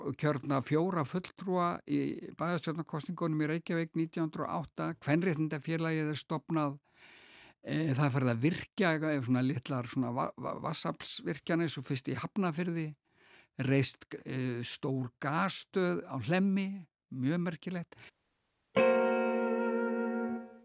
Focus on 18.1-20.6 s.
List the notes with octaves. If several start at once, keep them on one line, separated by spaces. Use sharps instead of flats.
A3 A#3 F#4 A#4 C5